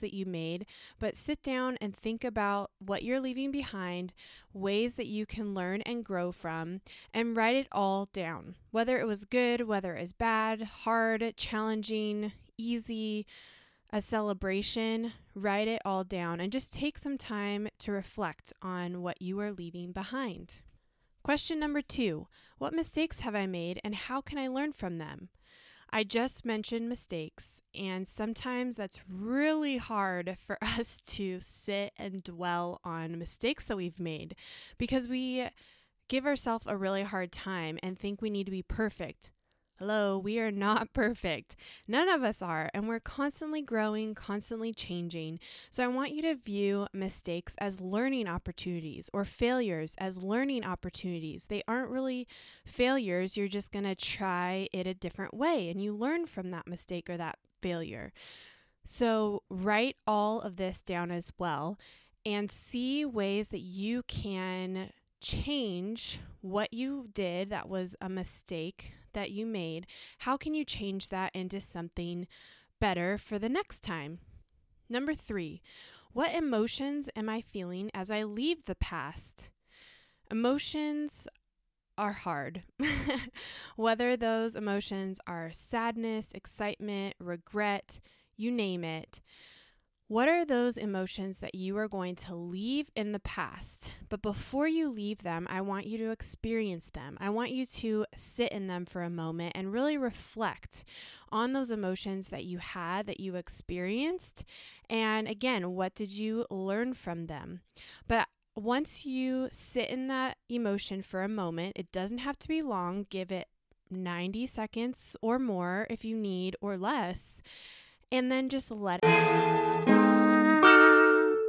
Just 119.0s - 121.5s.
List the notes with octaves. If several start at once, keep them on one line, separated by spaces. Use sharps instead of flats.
D#2 E3 G#4 A4 A5
G#3 B3 C4 D#4
F#4 A4 D6 F6 F#6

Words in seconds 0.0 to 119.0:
that you made, but sit down and think about what you're leaving behind, ways that you can learn and grow from, and write it all down. Whether it was good, whether it was bad, hard, challenging, easy, a celebration, write it all down and just take some time to reflect on what you are leaving behind. Question number two What mistakes have I made and how can I learn from them? I just mentioned mistakes, and sometimes that's really hard for us to sit and dwell on mistakes that we've made because we give ourselves a really hard time and think we need to be perfect Hello, we are not perfect. None of us are, and we're constantly growing, constantly changing. So I want you to view mistakes as learning opportunities or failures as learning opportunities. They aren't really failures, you're just going to try it a different way, and you learn from that mistake or that failure. So write all of this down as well and see ways that you can change what you did that was a mistake that you made, how can you change that into something better for the next time. Number three, what emotions am I feeling as I leave the past? Emotions are hard. Whether those emotions are sadness, excitement, regret, you name it. What are those emotions that you are going to leave in the past? But before you leave them, I want you to experience them. I want you to sit in them for a moment and really reflect on those emotions that you had, that you experienced. And again, what did you learn from them? But once you sit in that emotion for a moment, it doesn't have to be long, give it 90 seconds or more if you need, or less, and then just let